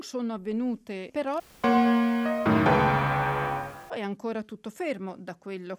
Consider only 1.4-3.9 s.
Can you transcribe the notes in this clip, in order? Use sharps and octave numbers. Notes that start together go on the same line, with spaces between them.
A#3 C#5 F#5 C6
D#5
F#2 A2 D#3 A3 D#4
G1 C#2 C#3 B4 G5 A5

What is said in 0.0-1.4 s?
sono avvenute, però